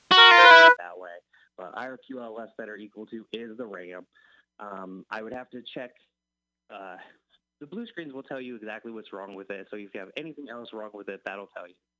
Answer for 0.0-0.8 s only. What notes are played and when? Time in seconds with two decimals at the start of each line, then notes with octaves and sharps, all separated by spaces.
0.11 F#4
0.18 A#4
0.31 F4
0.38 C5
0.44 B4
0.51 E4